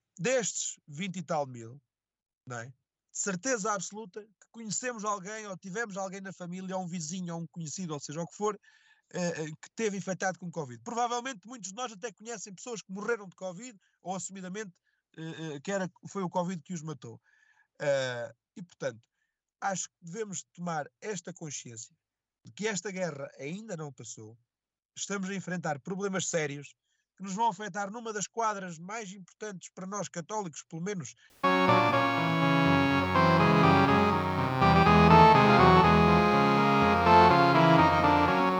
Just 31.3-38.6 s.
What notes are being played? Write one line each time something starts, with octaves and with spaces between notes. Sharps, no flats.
F#3 C#4 C#5
A#2 D4 D5
A#2 C#4 C#5
E3
C#3
F#2
F#2
C#5
E3 C4 C5
C#3 G#3 G#4
G#4
F#2 G3 G4
F#2 G#3 G#4
D#3
C3
E2 G3 G4
G4
E2 G#3 G#4
D#3 A3 A4
C3 G#3 G#4
F4
E2 F#3 F#4
A4
E2 G#3 G#4
F3
C#3
A#3
F2
F3 A3 A4
F#4
C#3 F3 F4
E3 A#3 E4
F2 D#3 D#4
D#4
D3 A#3 D4
F#3 C#4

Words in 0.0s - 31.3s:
destes 20 e tal mil, não é? Certeza absoluta que conhecemos alguém ou tivemos alguém na família, ou um vizinho, ou um conhecido, ou seja, o que for, que teve infectado com Covid. Provavelmente muitos de nós até conhecem pessoas que morreram de Covid ou assumidamente que era, foi o Covid que os matou. e portanto, acho que devemos tomar esta consciência de que esta guerra ainda não passou, estamos a enfrentar problemas sérios que nos vão afetar numa das quadras mais importantes para nós católicos, pelo menos